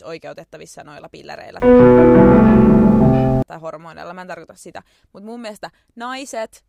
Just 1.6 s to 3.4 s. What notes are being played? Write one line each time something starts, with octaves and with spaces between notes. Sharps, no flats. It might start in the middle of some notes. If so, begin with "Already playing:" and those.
B3
B2
E4
C2
A3
B2
C2
C2
C3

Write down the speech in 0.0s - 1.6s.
oikeutettavissa noilla pillereillä